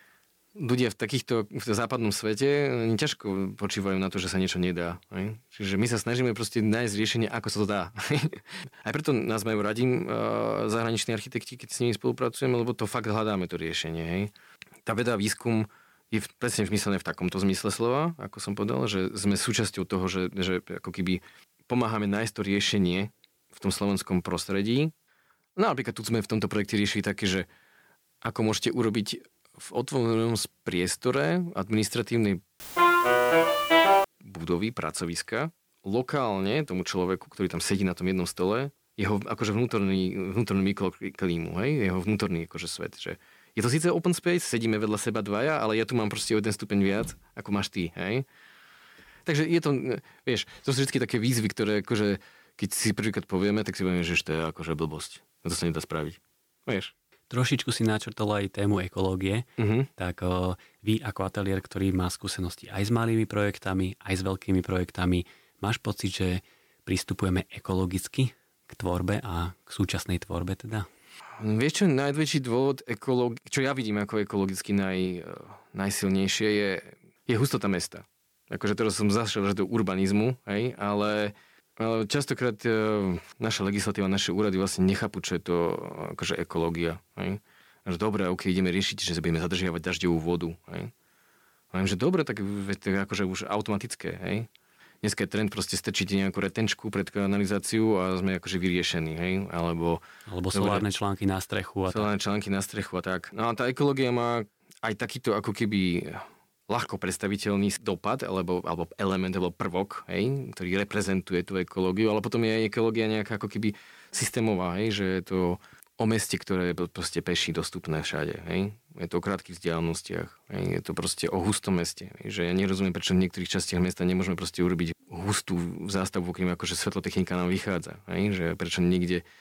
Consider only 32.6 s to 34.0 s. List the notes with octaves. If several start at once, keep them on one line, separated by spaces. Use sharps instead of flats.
F4
B2
E3
D5
E4
G3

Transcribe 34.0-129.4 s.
budovy, pracoviska, lokálne tomu človeku, ktorý tam sedí na tom jednom stole, jeho akože vnútorný, vnútorný mikroklímu, hej, jeho vnútorný akože svet, že je to síce open space, sedíme vedľa seba dvaja, ale ja tu mám proste o jeden stupeň viac, ako máš ty, hej. Takže je to, vieš, to sú vždy také výzvy, ktoré akože, keď si prvýkrát povieme, tak si povieme, že to je akože blbosť. To sa nedá spraviť. Vieš trošičku si načrtol aj tému ekológie, uh-huh. tak o, vy ako ateliér, ktorý má skúsenosti aj s malými projektami, aj s veľkými projektami, máš pocit, že pristupujeme ekologicky k tvorbe a k súčasnej tvorbe teda? Vieš čo, najväčší dôvod, ekológi- čo ja vidím ako ekologicky naj, najsilnejšie je, je hustota mesta. Akože teraz som zašiel do urbanizmu, hej, ale ale častokrát e, naša legislatíva, naše úrady vlastne nechápu, čo je to akože ekológia. Hej? Že dobre, ok, ideme riešiť, že budeme zadržiavať dažďovú vodu. Hej? Ale že dobre, tak to je akože už automatické. Hej? Dneska je trend proste strčiť nejakú retenčku pred kanalizáciu a sme akože vyriešení, hej? Alebo, Alebo solárne dobre, články na strechu a Solárne tak. články na strechu a tak. No a tá ekológia má aj takýto ako keby ľahko predstaviteľný dopad, alebo, alebo element, alebo prvok, hej, ktorý reprezentuje tú ekológiu, ale potom je ekológia nejaká ako keby systémová, hej, že je to o meste, ktoré je proste peší dostupné všade. Hej? Je to o krátkých vzdialenostiach. Hej? Je to proste o hustom meste. Hej? Že ja nerozumiem, prečo v niektorých častiach mesta nemôžeme proste urobiť hustú zástavu, kým akože svetlotechnika nám vychádza. Hej? Že prečo niekde